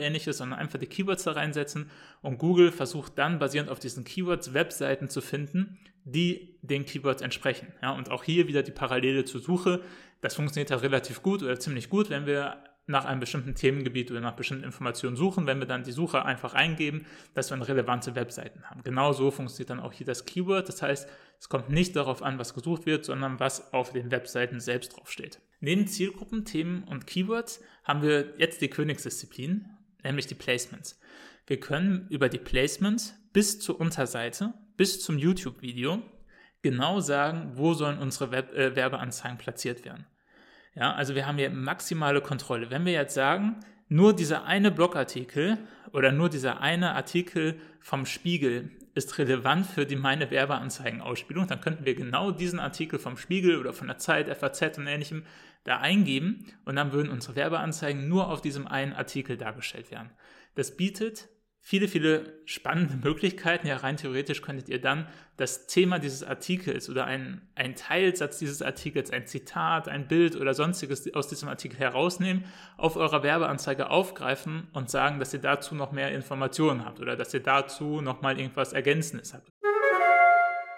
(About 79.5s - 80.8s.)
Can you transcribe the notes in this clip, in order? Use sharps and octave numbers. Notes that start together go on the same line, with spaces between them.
G#4
A4
C#5
F#4
F5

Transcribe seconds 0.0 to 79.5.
ähnliches, sondern einfach die Keywords da reinsetzen und Google versucht dann basierend auf diesen Keywords Webseiten zu finden, die den Keywords entsprechen. Ja, und auch hier wieder die Parallele zur Suche. Das funktioniert ja relativ gut oder ziemlich gut, wenn wir nach einem bestimmten Themengebiet oder nach bestimmten Informationen suchen, wenn wir dann die Suche einfach eingeben, dass wir relevante Webseiten haben. Genauso funktioniert dann auch hier das Keyword. Das heißt, es kommt nicht darauf an, was gesucht wird, sondern was auf den Webseiten selbst draufsteht. Neben Zielgruppen, Themen und Keywords haben wir jetzt die Königsdisziplin, nämlich die Placements. Wir können über die Placements bis zur Unterseite, bis zum YouTube-Video genau sagen, wo sollen unsere Web äh, Werbeanzeigen platziert werden. Ja, also wir haben hier maximale Kontrolle. Wenn wir jetzt sagen, nur dieser eine Blogartikel oder nur dieser eine Artikel vom Spiegel ist relevant für die meine Werbeanzeigenausspielung, dann könnten wir genau diesen Artikel vom Spiegel oder von der Zeit, FAZ und ähnlichem da eingeben und dann würden unsere Werbeanzeigen nur auf diesem einen Artikel dargestellt werden. Das bietet viele, viele spannende Möglichkeiten. Ja, rein theoretisch könntet ihr dann das Thema dieses Artikels oder ein, ein Teilsatz dieses Artikels, ein Zitat, ein Bild oder sonstiges aus diesem Artikel herausnehmen, auf eurer Werbeanzeige aufgreifen und sagen, dass ihr dazu noch mehr Informationen habt oder dass ihr dazu noch mal irgendwas Ergänzendes habt